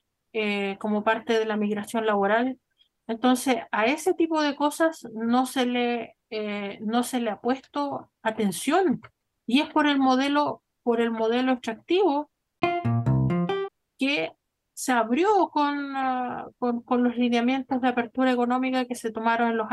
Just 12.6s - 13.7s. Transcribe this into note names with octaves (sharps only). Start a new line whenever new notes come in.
F4
A#2
C2
F3
G4